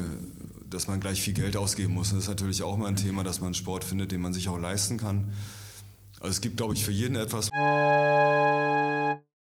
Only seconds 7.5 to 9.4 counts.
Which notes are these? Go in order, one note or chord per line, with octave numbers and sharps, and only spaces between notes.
D3 G#5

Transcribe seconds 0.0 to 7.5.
dass man gleich viel Geld ausgeben muss. Das ist natürlich auch mal ein Thema, dass man Sport findet, den man sich auch leisten kann. Also es gibt, glaube ich, für jeden etwas.